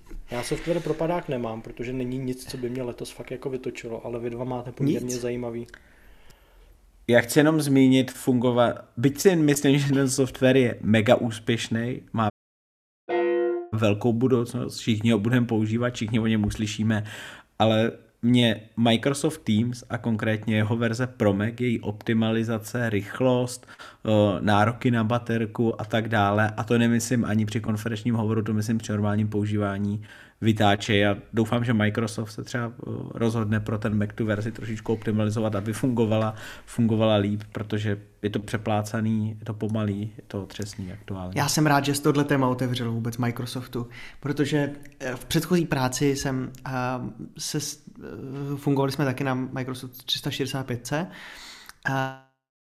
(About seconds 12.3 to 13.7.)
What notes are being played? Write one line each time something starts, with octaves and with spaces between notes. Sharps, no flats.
F4 B4 F5